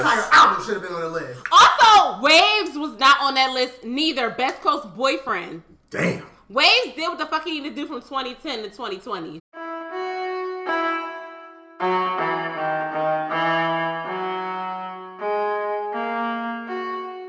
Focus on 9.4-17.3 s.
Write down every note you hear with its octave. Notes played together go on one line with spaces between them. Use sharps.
E4
F#4
E4
F#3
E3
D#3
D#3
E3
F#3
G#3
A#3
F#4